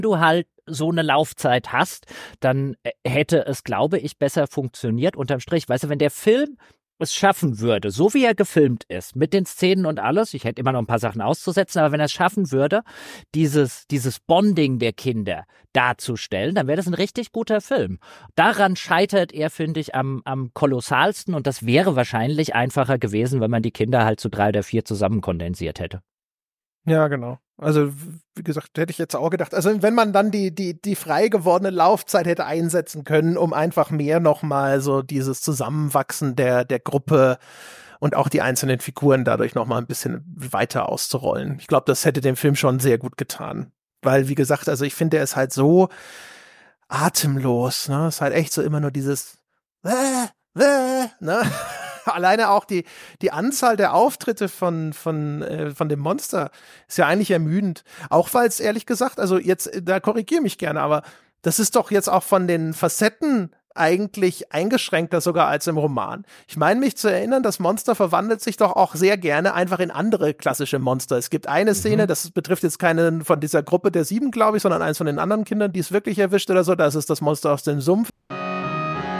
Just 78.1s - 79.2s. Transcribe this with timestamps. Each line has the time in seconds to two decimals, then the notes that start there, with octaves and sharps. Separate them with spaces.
78.30 C#3 F#3 D#5
78.63 D#2 D#5
78.95 C#3 F#3 G#4